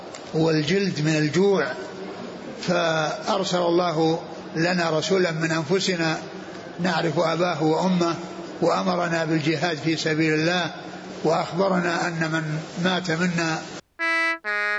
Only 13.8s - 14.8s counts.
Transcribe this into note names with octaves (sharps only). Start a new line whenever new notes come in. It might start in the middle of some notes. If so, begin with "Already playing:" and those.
E4
G#3